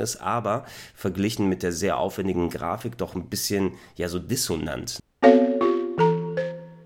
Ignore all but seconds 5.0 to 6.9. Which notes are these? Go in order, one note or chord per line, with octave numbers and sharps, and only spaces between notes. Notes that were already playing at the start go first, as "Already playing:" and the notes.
B3 C4 F#4 A4 C#5 F5
F4 G4
E3 A4 A#5
C5